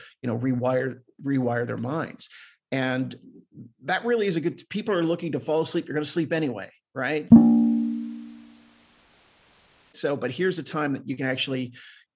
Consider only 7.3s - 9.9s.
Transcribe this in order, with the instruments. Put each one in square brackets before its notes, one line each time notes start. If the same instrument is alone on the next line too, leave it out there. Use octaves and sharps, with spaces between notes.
[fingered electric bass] A#3 D4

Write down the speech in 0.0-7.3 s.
you know rewire rewire their minds. And that really is a good people are looking to fall asleep you're going to sleep anyway right?